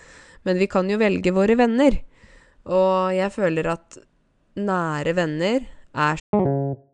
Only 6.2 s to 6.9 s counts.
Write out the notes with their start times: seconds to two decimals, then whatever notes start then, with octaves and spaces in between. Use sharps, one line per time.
6.33 G#3
6.39 F#3
6.45 C#3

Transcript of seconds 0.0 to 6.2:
Men vi kan jo velge våre venner. Og jeg føler at nære venner er